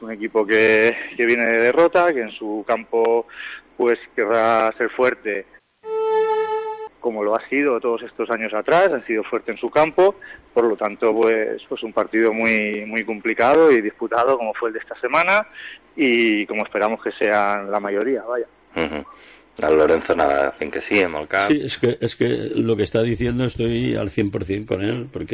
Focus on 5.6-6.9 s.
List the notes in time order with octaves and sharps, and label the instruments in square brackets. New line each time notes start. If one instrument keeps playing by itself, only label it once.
[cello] A4